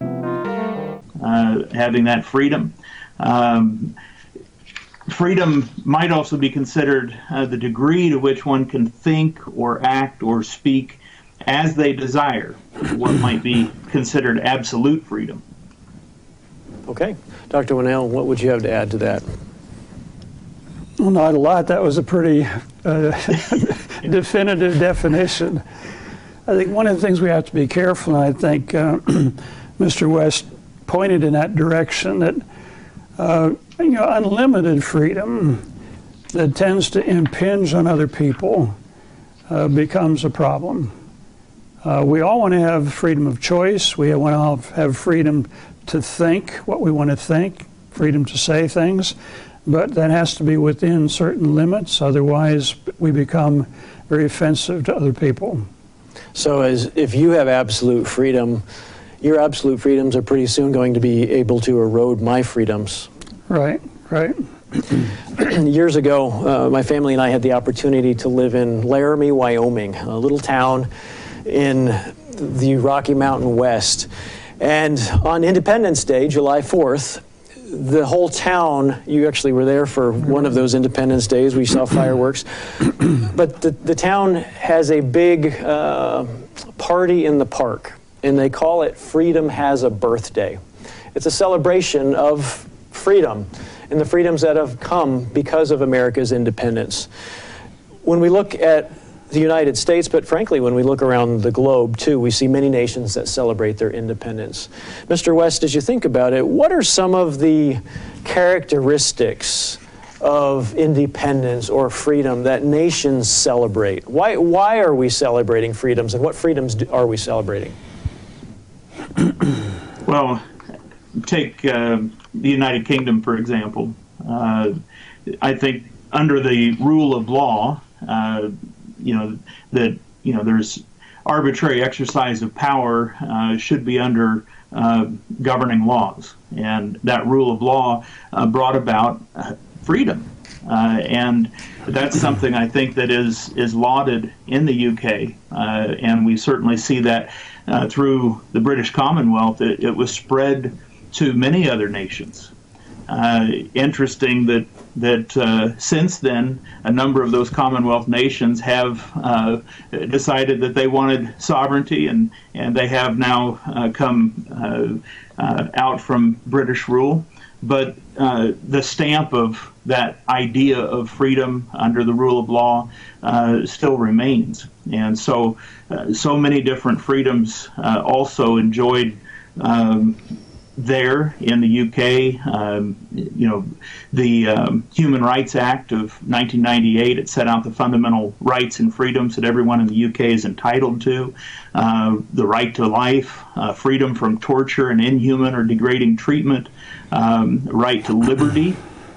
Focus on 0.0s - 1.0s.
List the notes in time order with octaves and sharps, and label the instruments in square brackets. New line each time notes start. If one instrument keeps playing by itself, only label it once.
[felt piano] C3 F3 B3 [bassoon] E4
[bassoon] D#4 [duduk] F4
[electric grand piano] G3 [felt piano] A4 F5 [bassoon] A#4
[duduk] A3
[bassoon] D2 [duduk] D#3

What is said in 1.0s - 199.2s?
having that freedom. Um, freedom might also be considered uh, the degree to which one can think or act or speak as they desire, what might be considered absolute freedom. Okay. Dr. Winnail, what would you have to add to that? Well, not a lot. That was a pretty uh, definitive definition. I think one of the things we have to be careful, and I think uh, Mr. West pointed in that direction, that uh, you know, unlimited freedom that tends to impinge on other people uh, becomes a problem. Uh, we all want to have freedom of choice. We want to have freedom to think what we want to think, freedom to say things, but that has to be within certain limits. Otherwise, we become very offensive to other people. So, as if you have absolute freedom, Your absolute freedoms are pretty soon going to be able to erode my freedoms. Right, right. Years ago, uh, my family and I had the opportunity to live in Laramie, Wyoming, a little town in the Rocky Mountain West. And on Independence Day, July 4th, the whole town, you actually were there for one of those Independence Days, we saw fireworks. but the, the town has a big uh, party in the park, and they call it Freedom Has a Birthday. It's a celebration of freedom and the freedoms that have come because of America's independence. When we look at the United States, but frankly, when we look around the globe too, we see many nations that celebrate their independence. Mr. West, as you think about it, what are some of the characteristics of independence or freedom that nations celebrate? Why, why are we celebrating freedoms and what freedoms do, are we celebrating? Well, take uh, the United Kingdom, for example. Uh, I think under the rule of law, uh, you know that you know there's arbitrary exercise of power uh, should be under uh, governing laws, and that rule of law uh, brought about uh, freedom, and that's something I think that is is lauded in the UK, and we certainly see that through the British Commonwealth. It, it was spread to many other nations. interesting that that uh, since then, a number of those Commonwealth nations have uh, decided that they wanted sovereignty, and, and they have now uh, come uh, uh, out from British rule. But uh, the stamp of that idea of freedom under the rule of law still remains. And so, so many different freedoms also enjoyed. Um, there in the UK. Um, you know, the um, Human Rights Act of 1998 it set out the fundamental rights and freedoms that everyone in the UK is entitled to: uh, the right to life, uh, freedom from torture and inhuman or degrading treatment, um, right to liberty,